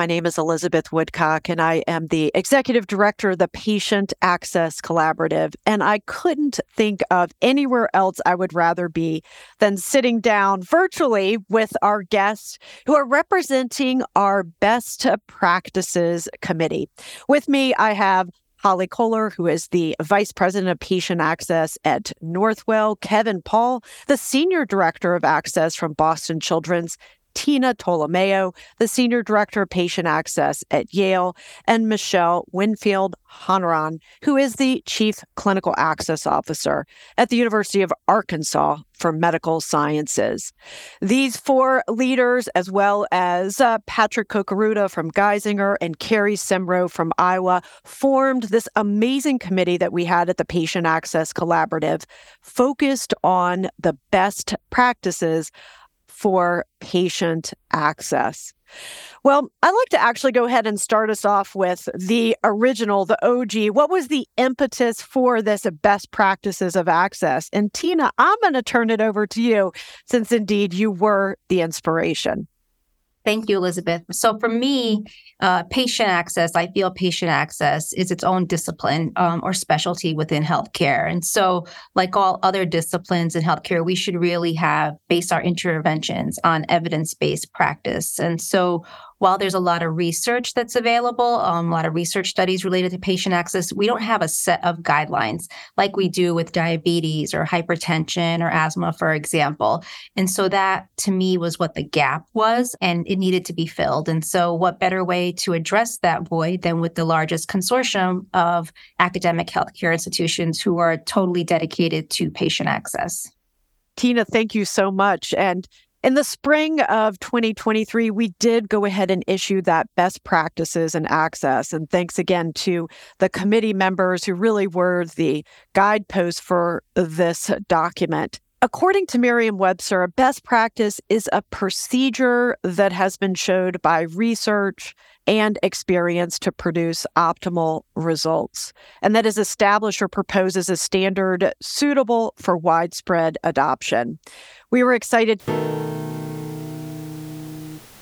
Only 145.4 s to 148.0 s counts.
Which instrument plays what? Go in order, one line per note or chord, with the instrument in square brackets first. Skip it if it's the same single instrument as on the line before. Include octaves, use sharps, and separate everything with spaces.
[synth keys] B2 A3 [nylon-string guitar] D#3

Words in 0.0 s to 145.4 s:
name is Elizabeth Woodcock, and I am the Executive Director of the Patient Access Collaborative. And I couldn't think of anywhere else I would rather be than sitting down virtually with our guests who are representing our Best Practices Committee. With me, I have Holly Koehler, who is the Vice President of Patient Access at Northwell, Kevin Pawl, the Senior Director of Access from Boston Children's, Tina Tolomeo, the Senior Director of Patient Access at Yale, and Michelle Winfield Honoran, who is the Chief Clinical Access Officer at the University of Arkansas for Medical Sciences. These four leaders, as well as uh, Patrick Kokaruta from Geisinger and Carrie Simro from Iowa, formed this amazing committee that we had at the Patient Access Collaborative, focused on the best practices for patient access. Well, I'd like to actually go ahead and start us off with the original, the OG. What was the impetus for this best practices of access? And Tina, I'm going to turn it over to you since indeed you were the inspiration. Thank you, Elizabeth. So for me, uh, patient access, I feel patient access is its own discipline um, or specialty within healthcare. And so, like all other disciplines in healthcare, we should really have base our interventions on evidence based practice. And so, while there's a lot of research that's available, um, a lot of research studies related to patient access, we don't have a set of guidelines like we do with diabetes or hypertension or asthma, for example. And so that to me was what the gap was, and it needed to be filled. And so, what better way to address that void than with the largest consortium of academic healthcare institutions who are totally dedicated to patient access? Tina, thank you so much. And in the spring of 2023, we did go ahead and issue that best practices and access. And thanks again to the committee members who really were the guideposts for this document. According to Merriam Webster, a best practice is a procedure that has been showed by research and experience to produce optimal results, and that is established or proposes a standard suitable for widespread adoption. We were excited